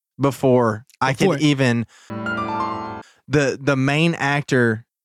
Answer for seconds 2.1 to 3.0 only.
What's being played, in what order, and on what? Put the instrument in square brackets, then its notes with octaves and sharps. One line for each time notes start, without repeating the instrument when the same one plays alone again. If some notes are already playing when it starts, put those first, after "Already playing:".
Already playing: [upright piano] A2 G3
F6
D6
A5
C6